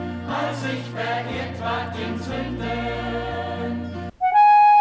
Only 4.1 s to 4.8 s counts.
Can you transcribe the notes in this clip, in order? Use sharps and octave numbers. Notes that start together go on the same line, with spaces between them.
F#5
G#5